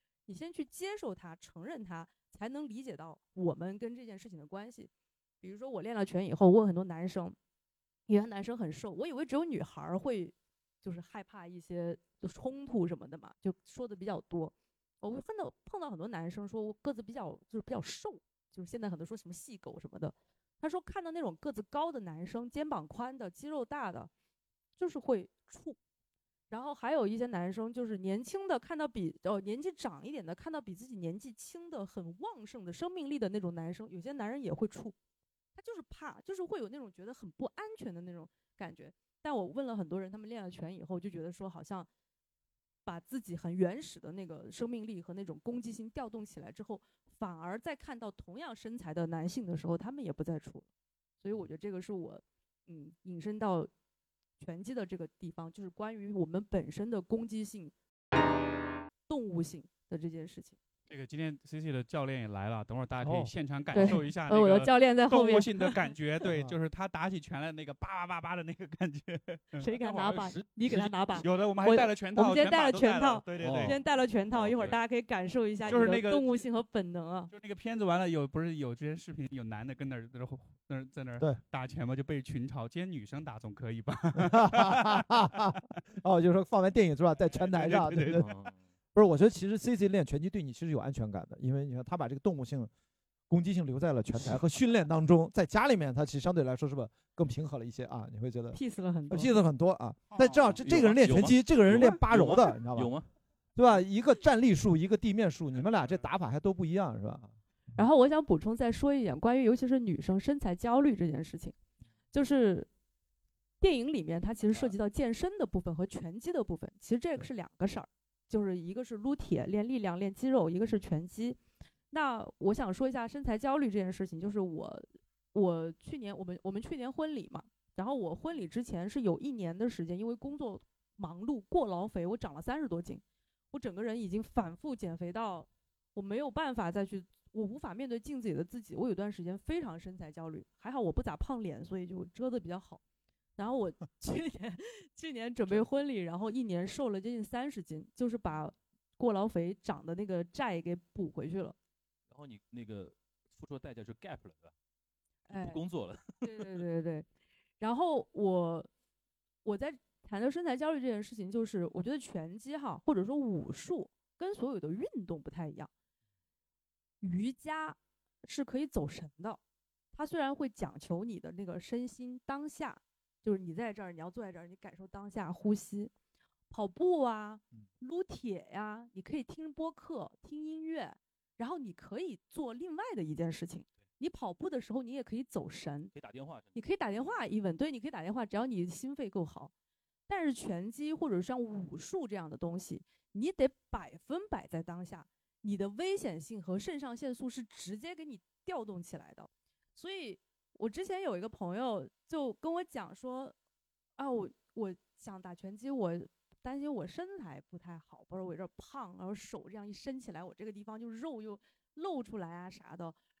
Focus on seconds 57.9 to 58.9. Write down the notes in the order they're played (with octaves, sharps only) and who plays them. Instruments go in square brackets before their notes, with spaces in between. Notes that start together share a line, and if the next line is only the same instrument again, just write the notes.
[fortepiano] E2 C3 D4 D#4 A#5